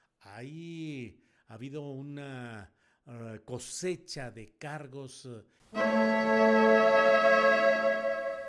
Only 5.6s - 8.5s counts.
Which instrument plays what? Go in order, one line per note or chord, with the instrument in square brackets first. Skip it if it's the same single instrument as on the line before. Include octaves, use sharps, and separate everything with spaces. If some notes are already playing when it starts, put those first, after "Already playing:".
[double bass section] A3 [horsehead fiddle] C#5 E5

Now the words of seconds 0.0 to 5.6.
hay, ha habido una uh, cosecha de cargos uh,